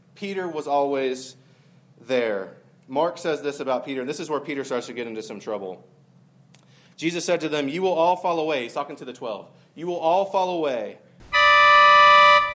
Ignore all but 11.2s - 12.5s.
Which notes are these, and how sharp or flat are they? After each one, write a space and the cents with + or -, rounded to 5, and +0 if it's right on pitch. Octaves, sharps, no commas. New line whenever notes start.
D5 +0 B5 +0 D#6 +25